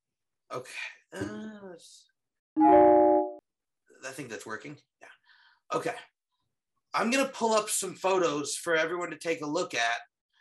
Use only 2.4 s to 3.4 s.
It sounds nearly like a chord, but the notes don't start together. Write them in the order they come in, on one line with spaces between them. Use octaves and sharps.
D#4 G#5 F5 F#4 D5